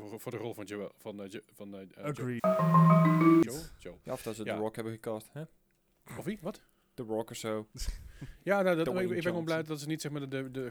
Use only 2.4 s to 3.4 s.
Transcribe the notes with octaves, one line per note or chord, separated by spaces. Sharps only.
F#3
E3
E3
F#3
D#4
E4